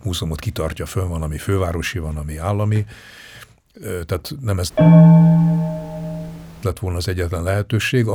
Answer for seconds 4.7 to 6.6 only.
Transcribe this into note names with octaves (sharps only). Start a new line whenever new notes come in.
E3 D4 D#5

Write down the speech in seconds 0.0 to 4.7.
múzeumot kitartja fönn, van, ami fővárosi, van, ami állami, tehát nem ez